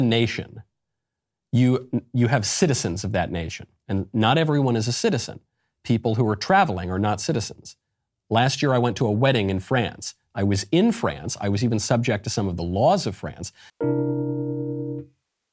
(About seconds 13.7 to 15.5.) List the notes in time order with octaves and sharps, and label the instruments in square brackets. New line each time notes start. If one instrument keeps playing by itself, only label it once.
[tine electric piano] C3 D4 E4 A#4